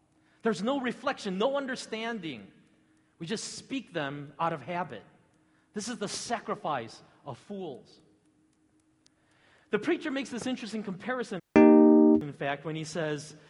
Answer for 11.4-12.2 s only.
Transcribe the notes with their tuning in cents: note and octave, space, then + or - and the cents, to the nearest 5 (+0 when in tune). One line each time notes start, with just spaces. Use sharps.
A#3 +0 D#4 -15 G4 +0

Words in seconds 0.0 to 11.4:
There's no reflection, no understanding. We just speak them out of habit. This is the sacrifice of fools. The preacher makes this interesting comparison,